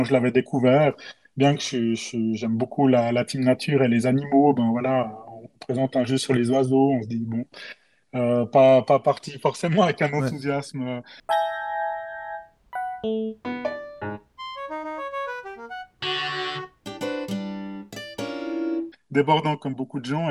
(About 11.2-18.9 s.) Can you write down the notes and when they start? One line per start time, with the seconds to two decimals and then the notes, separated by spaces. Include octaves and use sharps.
11.29 E5 G#5 A5 G6 G#6 A#6
12.73 F#5 B5
13.04 A3
13.45 B3
13.65 D5
14.02 G#2
14.39 C6
14.56 C#5
14.70 D#4
14.84 D#4
14.98 C#5
15.12 C#5
15.27 B4
15.45 G4
15.57 A#3
15.70 F#5
16.03 D3 F#4
16.86 D4 G4
17.01 D4 F#4 B4 C5
17.28 G3 D4
17.92 D5 E5
18.18 C#4 D4 E4 F4 A#4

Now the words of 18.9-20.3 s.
débordant comme beaucoup de gens.